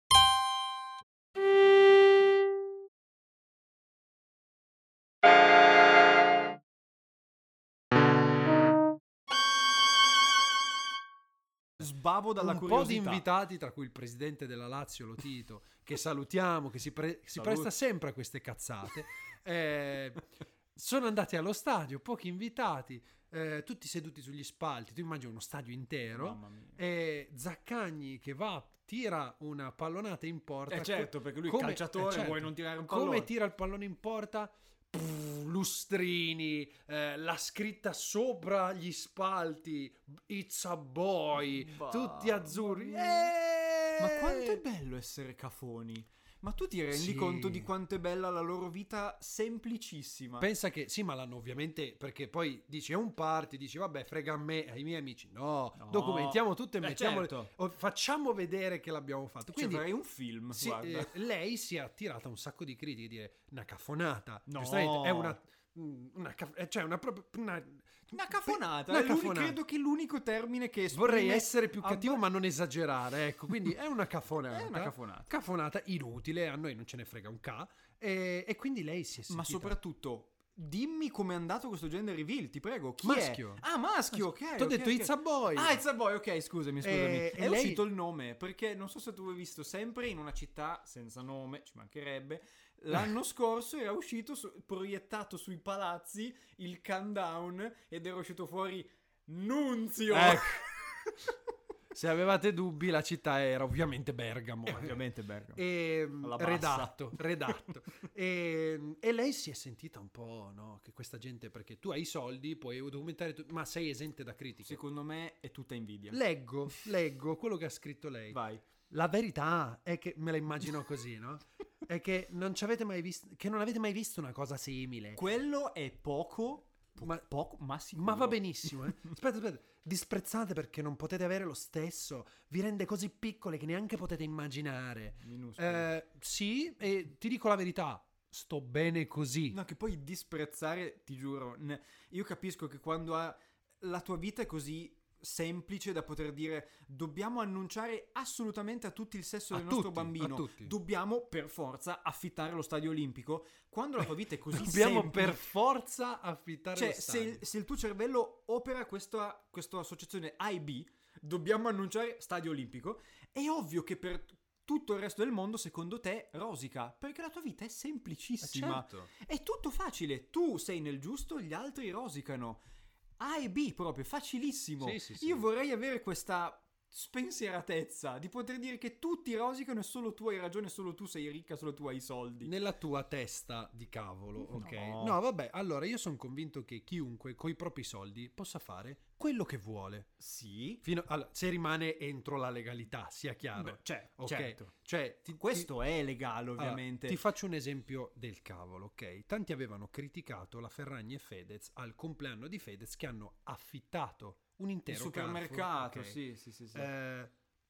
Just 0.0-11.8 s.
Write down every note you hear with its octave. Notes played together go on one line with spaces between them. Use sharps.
G5 C6
G4
D3 F3 G#3 F5
B2 D3
D#4
C#6 G6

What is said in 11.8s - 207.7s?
Sbavo dalla un po' di curiosità. invitati, tra cui il presidente della Lazio, Lotito, che salutiamo, che si, pre- si presta sempre a queste cazzate. Eh, sono andati allo stadio, pochi invitati, eh, tutti seduti sugli spalti. Tu immagini uno stadio intero. E Zaccagni che va, tira una pallonata in porta. Eh certo, perché lui Come- calciatore, eh certo. vuoi non tirare un Come pallone? tira il pallone in porta? Pff, lustrini, eh, la scritta sopra gli spalti, It's a boy, Mamma tutti azzurri. mia. Eh! Ma quanto è bello essere cafoni. Ma tu ti rendi Sì. conto di quanto è bella la loro vita semplicissima? Pensa che sì, ma l'hanno ovviamente perché poi dici è un party, dici vabbè, frega a me, ai miei amici. No, No. documentiamo tutto e Eh, mettiamo certo. facciamo vedere che l'abbiamo fatto. Quindi Quindi farei un film, sì, eh, lei si è attirata un sacco di critiche, dire una cafonata. No. È una mm, una eh, cioè una una, Una cafonata. Una l'uni- cafonata. credo che l'unico termine che esprime... Vorrei essere più cattivo, ma non esagerare. Ecco, quindi è una cafonata. È una cafonata. Cafonata inutile, a noi non ce ne frega un ca. E, e quindi lei si è sentita. Ma soprattutto, dimmi com'è andato questo gender reveal, ti prego. Chi Maschio. è? Ah, maschio, ok. T'ho ok, detto ok. It's a boy. Ah, It's a boy, ok, scusami, scusami. E- è lei- uscito il nome, perché non so se tu hai visto, sempre in una città senza nome, ci mancherebbe, l'anno scorso era uscito, su- proiettato sui palazzi, il countdown, ed era uscito fuori Nunzio. Ecco. Se avevate dubbi, la città era ovviamente Bergamo. Eh, ovviamente Bergamo. E, redatto, redatto. e, e lei si è sentita un po', no? Che questa gente, perché tu hai i soldi, puoi documentare, tu- ma sei esente da critiche. Secondo me è tutta invidia. Leggo, leggo quello che ha scritto lei. Vai. La verità è che me la immagino così, no? È che non ci avete mai visto, che non avete mai visto una cosa simile. Quello è poco, Ma- poco, ma. Ma va benissimo, eh. Aspetta, aspetta. Disprezzate perché non potete avere lo stesso. Vi rende così piccole che neanche potete immaginare. Eh, sì, e ti dico la verità. Sto bene così. No, che poi disprezzare, ti giuro, ne- io capisco che quando ha- la tua vita è così semplice da poter dire dobbiamo annunciare assolutamente a tutti il sesso A del nostro tutti, bambino, dobbiamo per forza affittare lo stadio olimpico, quando la tua vita è così Dobbiamo semplice... per forza affittare Cioè, lo se stadio. il, se il tuo cervello opera questa, questa associazione A e B, dobbiamo annunciare stadio olimpico, è ovvio che per tutto il resto del mondo, secondo te, rosica, perché la tua vita è Eh, semplicissima. certo. È tutto facile, tu sei nel giusto, gli altri rosicano. A e B proprio, facilissimo. Sì, sì, sì. Io vorrei avere questa spensieratezza di poter dire che tutti rosicano e solo tu hai ragione, solo tu sei ricca, solo tu hai i soldi. Nella tua testa di cavolo, ok? No. No, vabbè, allora io sono convinto che chiunque coi propri soldi possa fare quello che vuole. Sì, Fino allora, se rimane entro la legalità, sia chiaro. Beh, cioè, ok? certo. Cioè, ti- questo è legale Allora, ovviamente. ti faccio un esempio del cavolo, ok? Tanti avevano criticato la Ferragni e Fedez al compleanno di Fedez che hanno affittato un Il intero supermercato, Carrefour, ok? sì, sì, sì. sì. Eh,